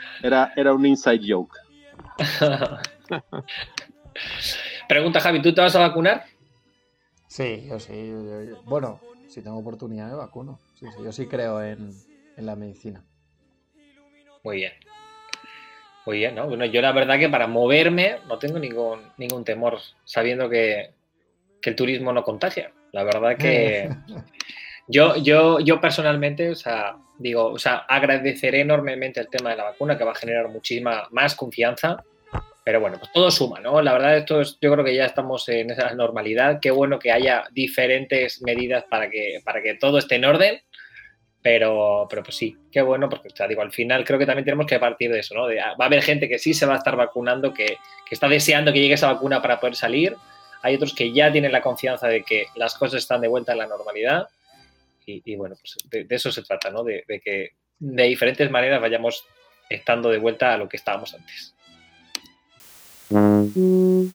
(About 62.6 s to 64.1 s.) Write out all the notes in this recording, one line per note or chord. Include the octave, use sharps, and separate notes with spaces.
G#2
F#3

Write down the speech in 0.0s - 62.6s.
era, era un inside joke. Pregunta Javi, ¿tú te vas a vacunar? Sí, yo sí. yo- yo- bueno, si tengo oportunidad me vacuno. Sí, sí, yo sí creo en, en la medicina. Muy bien. Muy bien, ¿no? Bueno, yo la verdad que para moverme no tengo ningún, ningún temor, sabiendo que, que el turismo no contagia. La verdad que yo, yo, yo personalmente, o sea, digo, o sea, agradeceré enormemente el tema de la vacuna, que va a generar muchísima más confianza. Pero bueno, pues todo suma, ¿no? La verdad, esto es, yo creo que ya estamos en esa normalidad. Qué bueno que haya diferentes medidas para que, para que todo esté en orden. Pero, pero pues sí, qué bueno, porque sea, digo, al final creo que también tenemos que partir de eso, ¿no? De, ah, va a haber gente que sí se va a estar vacunando, que, que está deseando que llegue esa vacuna para poder salir. Hay otros que ya tienen la confianza de que las cosas están de vuelta en la normalidad. Y, y bueno, pues de, de eso se trata, ¿no? De, de que de diferentes maneras vayamos estando de vuelta a lo que estábamos antes.